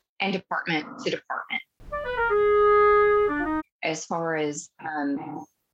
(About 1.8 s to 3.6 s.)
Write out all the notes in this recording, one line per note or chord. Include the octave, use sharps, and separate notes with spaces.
D5
B4
A#4
G#4
D4
F4
D#4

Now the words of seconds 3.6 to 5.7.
as far as um,